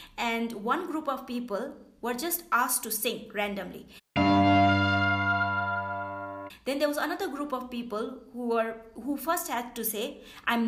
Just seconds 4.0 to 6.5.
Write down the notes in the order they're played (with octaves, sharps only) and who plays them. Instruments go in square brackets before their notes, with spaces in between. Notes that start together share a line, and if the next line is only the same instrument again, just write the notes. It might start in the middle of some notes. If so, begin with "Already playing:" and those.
[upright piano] G2 [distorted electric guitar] F5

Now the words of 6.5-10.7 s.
Then there was another group of people who were who first had to say i'm